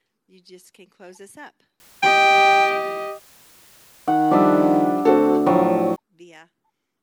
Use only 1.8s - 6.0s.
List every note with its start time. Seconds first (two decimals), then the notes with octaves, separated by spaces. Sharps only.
2.03 G4 D#5 G5
4.08 D#3 F#5
4.31 F3 G3 D4 E5
5.05 D2 C4 F#4 A4
5.46 A2 F3 F#3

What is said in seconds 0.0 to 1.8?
you just can close us up